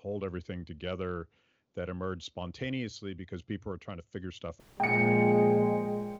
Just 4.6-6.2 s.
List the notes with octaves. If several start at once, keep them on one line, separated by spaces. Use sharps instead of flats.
A#2 F3 G#3 G5 C#7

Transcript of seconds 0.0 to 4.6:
hold everything together that emerged spontaneously because people are trying to figure stuff